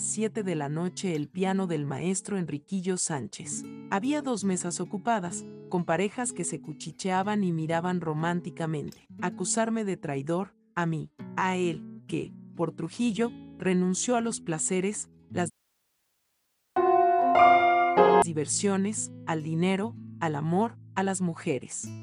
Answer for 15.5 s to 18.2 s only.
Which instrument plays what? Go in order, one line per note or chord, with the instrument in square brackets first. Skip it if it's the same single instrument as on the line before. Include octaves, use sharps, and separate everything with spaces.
[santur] F4 [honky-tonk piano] F#4
[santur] C4 B5
[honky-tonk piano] F5 D6
[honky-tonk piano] F#3 G#4 C5 [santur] A#4 E5 F5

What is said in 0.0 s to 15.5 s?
7 de la noche el piano del maestro Enriquillo Sánchez. Había dos mesas ocupadas, con parejas que se cuchicheaban y miraban románticamente. Acusarme de traidor, a mí, a él, que, por Trujillo, renunció a los placeres, las